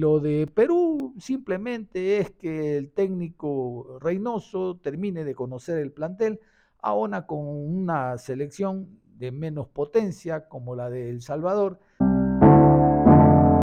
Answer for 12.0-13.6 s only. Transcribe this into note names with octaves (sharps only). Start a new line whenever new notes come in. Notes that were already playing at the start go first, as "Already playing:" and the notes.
Already playing: C2 C3 G3
D2 D3 A3 C4 E4
F1 F2 D3 F3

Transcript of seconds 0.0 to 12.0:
lo de Perú simplemente es que el técnico Reynoso termine de conocer el plantel, ahora con una selección de menos potencia como la de El Salvador,